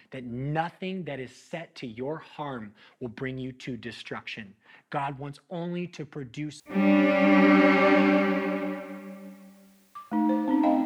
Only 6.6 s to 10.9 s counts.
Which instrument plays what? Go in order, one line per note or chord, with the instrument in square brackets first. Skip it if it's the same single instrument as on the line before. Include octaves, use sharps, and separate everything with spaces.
[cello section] G3 C#4 D4
[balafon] D6
A3 D#4
C5
C4 C#4 D#4
C4 D#5 F5 G5 B5